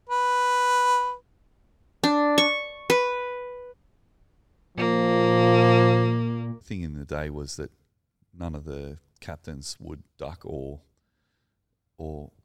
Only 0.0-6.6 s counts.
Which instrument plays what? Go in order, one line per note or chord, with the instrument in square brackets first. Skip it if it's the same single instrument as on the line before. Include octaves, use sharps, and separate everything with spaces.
[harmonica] B4
[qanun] D4
C#6
B4
[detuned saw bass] A#2 [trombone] F3 [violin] A#3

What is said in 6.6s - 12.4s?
thing in the day was that none of the captains would duck or or